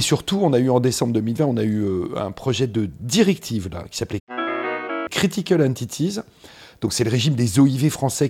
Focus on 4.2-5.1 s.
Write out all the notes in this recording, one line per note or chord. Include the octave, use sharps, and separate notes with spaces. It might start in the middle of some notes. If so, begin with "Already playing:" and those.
B2
C#4 E4
B2
A#3 D#4 F#4
A#3
C#4 E4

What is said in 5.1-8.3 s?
Critical Entities. Donc c'est le régime des OIV français